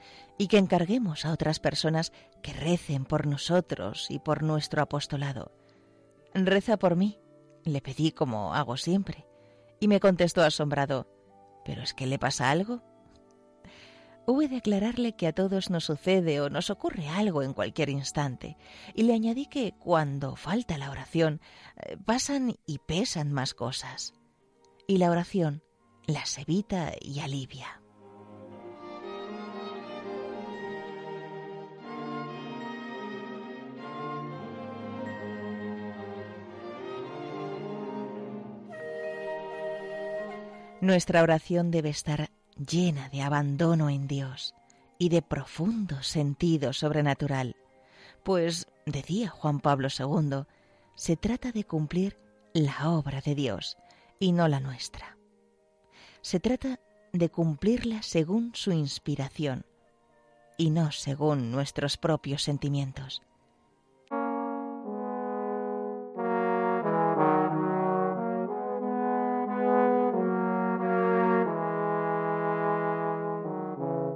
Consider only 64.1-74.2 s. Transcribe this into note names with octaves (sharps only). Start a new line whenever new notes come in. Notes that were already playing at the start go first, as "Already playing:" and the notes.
Already playing: A#3 C#4
G#3 B3
F#3 A#3
E3 G#3
D#3 F#3
D#3 F#3
F#3 A#3
G#3 B3
G#3 B3
G#3 B3
F#3 A#3
F#3 A#3
E3 G#3
D#3 F#3
C#3 E3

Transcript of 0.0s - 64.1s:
y que encarguemos a otras personas que recen por nosotros y por nuestro apostolado. Reza por mí, le pedí como hago siempre, y me contestó asombrado, ¿pero es que le pasa algo? Hube de aclararle que a todos nos sucede o nos ocurre algo en cualquier instante, y le añadí que cuando falta la oración eh, pasan y pesan más cosas y la oración las evita y alivia. Nuestra oración debe estar llena de abandono en Dios y de profundo sentido sobrenatural, pues, decía Juan Pablo II, se trata de cumplir la obra de Dios y no la nuestra. Se trata de cumplirla según su inspiración y no según nuestros propios sentimientos.